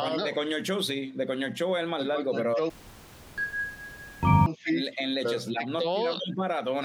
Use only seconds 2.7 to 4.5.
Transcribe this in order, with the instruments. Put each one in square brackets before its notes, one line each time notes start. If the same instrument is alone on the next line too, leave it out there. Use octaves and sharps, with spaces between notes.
[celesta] G#6
[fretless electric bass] G1 F2 [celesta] A#5 D6 D7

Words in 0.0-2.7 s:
de, Coño Show, sí. De Coño Show es el más largo, pero